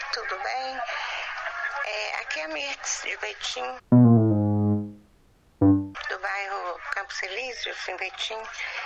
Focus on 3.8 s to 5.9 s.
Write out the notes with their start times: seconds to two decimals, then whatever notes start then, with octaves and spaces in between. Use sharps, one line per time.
3.92 B2
4.05 A#2
4.17 A2
4.31 G#2
5.61 G2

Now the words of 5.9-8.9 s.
do bairro Campos Elíseos, em Betim.